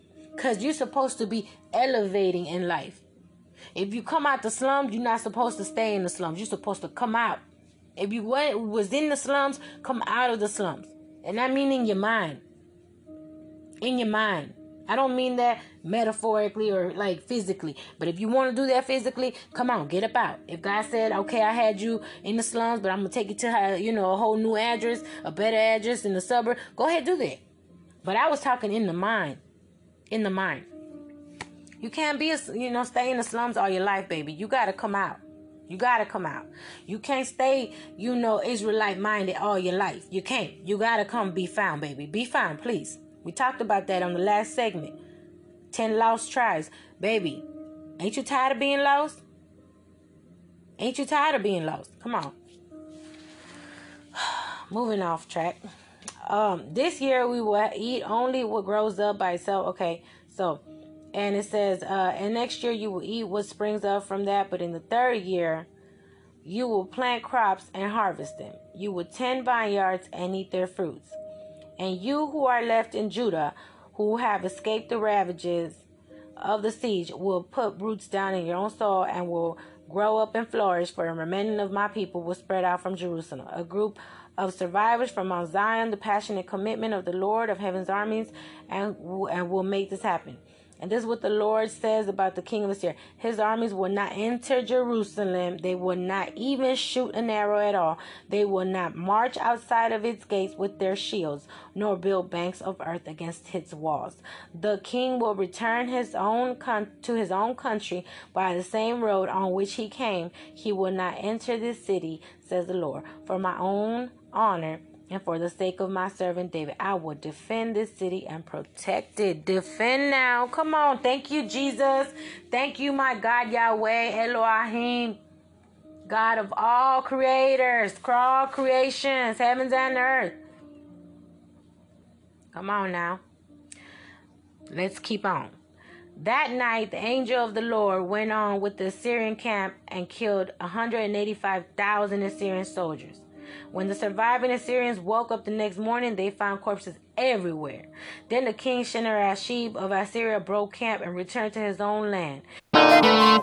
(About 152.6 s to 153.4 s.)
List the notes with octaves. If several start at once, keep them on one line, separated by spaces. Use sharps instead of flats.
A#2 D3 D#4
F5
A3 B4
C6